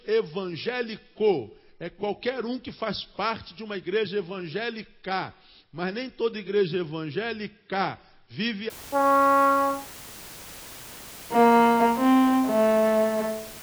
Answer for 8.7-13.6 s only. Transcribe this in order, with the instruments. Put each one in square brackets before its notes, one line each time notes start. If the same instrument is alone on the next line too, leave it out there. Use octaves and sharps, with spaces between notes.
[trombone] C#4
[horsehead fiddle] A#3
C4
A3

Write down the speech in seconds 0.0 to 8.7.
evangélico é qualquer um que faz parte de uma igreja evangélica. Mas nem toda igreja evangélica vive